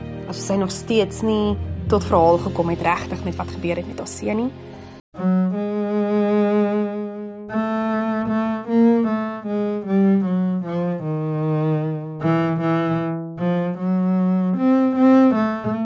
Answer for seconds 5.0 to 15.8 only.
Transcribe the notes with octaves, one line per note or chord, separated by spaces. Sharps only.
F#3
G#3
A3
A3
A#3
A3
G#3
G3
F#3
F3
D#3
E3
E3
F3
F#3
C4
C4
A3